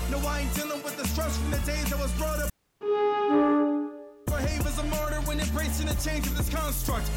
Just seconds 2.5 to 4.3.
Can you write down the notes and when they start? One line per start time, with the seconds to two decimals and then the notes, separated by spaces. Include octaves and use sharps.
2.84 G#4
3.28 D4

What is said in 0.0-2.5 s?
No, I ain't dealing with the stress from the days I was brought up.